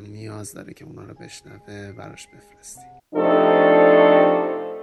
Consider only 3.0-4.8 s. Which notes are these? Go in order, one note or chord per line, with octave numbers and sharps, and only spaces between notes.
C3 F3 A3 D4 D#4 A4